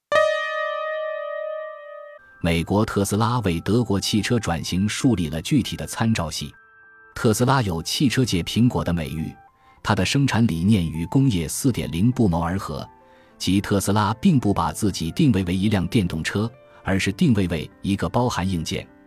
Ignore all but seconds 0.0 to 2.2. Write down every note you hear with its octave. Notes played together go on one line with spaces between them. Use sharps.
D5 D#5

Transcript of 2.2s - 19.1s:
美国特斯拉为德国汽车转型树立了具体的参照系。特斯拉有汽车界苹果的美誉，它的生产理念与工业4.0不谋而合，即特斯拉并不把自己定位为一辆电动车，而是定位为一个包含硬件、